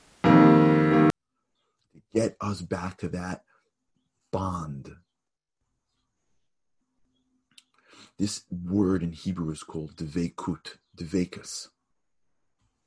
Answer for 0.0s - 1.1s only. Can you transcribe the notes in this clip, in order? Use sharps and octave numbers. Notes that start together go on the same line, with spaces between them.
F2 D#3 G3 A#3
D#3 G3 A#3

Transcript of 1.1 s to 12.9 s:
Get us back to that bond. This word in Hebrew is called devekut, devekus.